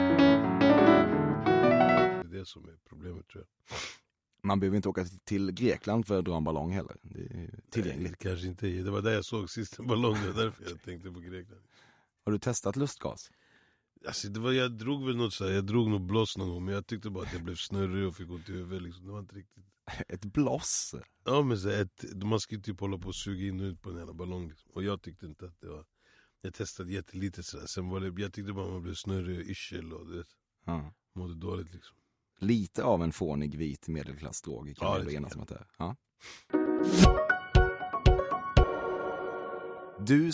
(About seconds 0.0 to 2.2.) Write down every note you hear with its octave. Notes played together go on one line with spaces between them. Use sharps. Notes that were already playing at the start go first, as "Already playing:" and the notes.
Already playing: F#2 C#4
E3
C#4
A2
F#3
A2 C#4
D4
G#3 F#4
E4
E2
D3
A2
E3 F#4
B2 D5
E5
F#3 F#5
E5
F#4